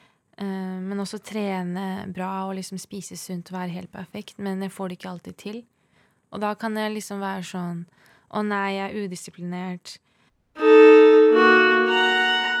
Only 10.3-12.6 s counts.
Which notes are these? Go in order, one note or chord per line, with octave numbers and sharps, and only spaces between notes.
D#4 A4
A#3 F#4
F#5 A#5